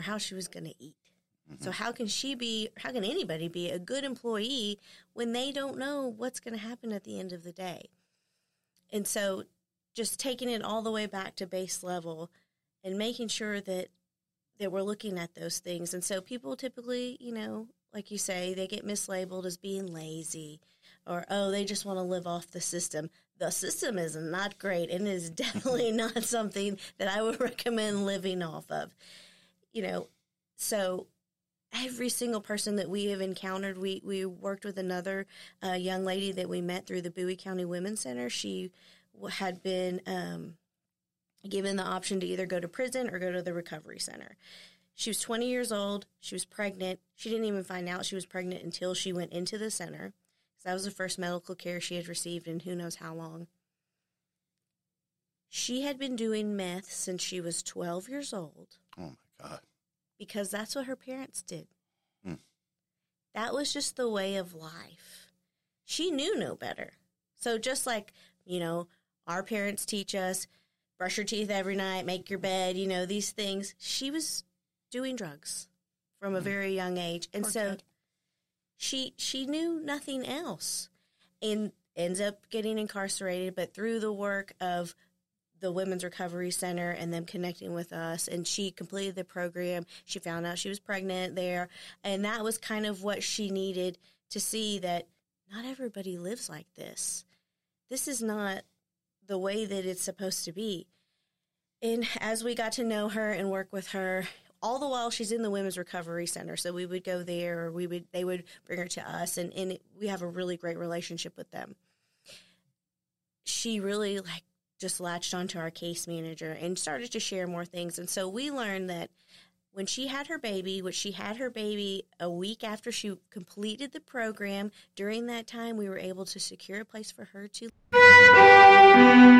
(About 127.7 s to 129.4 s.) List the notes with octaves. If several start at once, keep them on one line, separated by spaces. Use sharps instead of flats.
B4
G4
B3